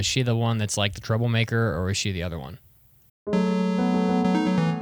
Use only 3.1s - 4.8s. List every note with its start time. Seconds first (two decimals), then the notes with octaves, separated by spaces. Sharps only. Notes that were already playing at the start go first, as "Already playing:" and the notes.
3.27 G#3
3.33 F#3 A3
3.78 B3
3.94 A3
4.09 B3
4.24 F#3
4.35 D#4
4.46 F#3
4.58 E3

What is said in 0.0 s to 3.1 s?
Is she the one that's like the troublemaker, or is she the other one?